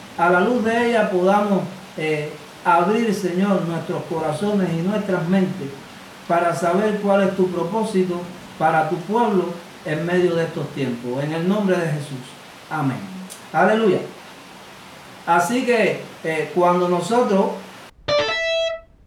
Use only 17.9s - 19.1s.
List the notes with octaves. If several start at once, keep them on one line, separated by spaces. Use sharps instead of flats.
D5
A4
E5